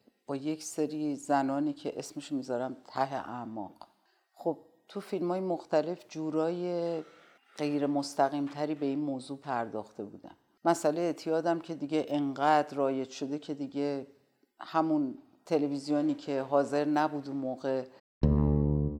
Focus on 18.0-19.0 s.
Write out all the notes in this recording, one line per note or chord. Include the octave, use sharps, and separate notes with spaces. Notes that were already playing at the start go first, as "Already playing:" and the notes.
D2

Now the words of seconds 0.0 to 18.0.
با یک سری زنانی که اسمشو می‌ذارم ته اعماق. خب تو فیلم های مختلف جورای غیر مستقیم تری به این موضوع پرداخته بودم. مسئله اعتیادم که دیگه انقدر رایج شده که دیگه همون تلویزیونی که حاضر نبود اون موقع